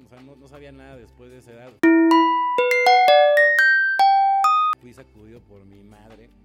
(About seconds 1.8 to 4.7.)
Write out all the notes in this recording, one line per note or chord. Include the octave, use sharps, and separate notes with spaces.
E4
B5
B4
C7
F#5
D5
A#6
G6
G5
D#6